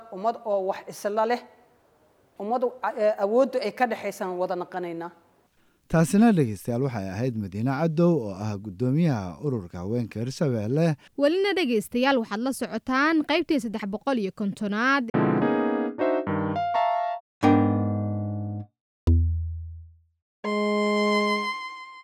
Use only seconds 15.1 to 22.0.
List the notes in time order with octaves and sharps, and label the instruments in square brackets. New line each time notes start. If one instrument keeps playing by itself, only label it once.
[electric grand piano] B2 D3 F3 G#3 C4 E4
A#3 B3 C#4 D#4 G#4
D4 D#4 F#4 C5 E5
G2 D#3
F5
E5 F5 A5 A#5 C#6
[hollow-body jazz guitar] G#2 B3 D4 A#4 G5
[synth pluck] E2
[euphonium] G#3 [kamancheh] C6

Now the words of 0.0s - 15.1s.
ummad oo wax isla leh ummad awoodda ay ka dhexaysaan wada naqanaynaa taasina dhegeystayaal waxay ahayd madiine cadow oo ah guddoomiyaha ururka haweenka hirshabeelle welina dhegaystayaal waxaad la socotaan qaybtii saddex boqol iyo kontonaad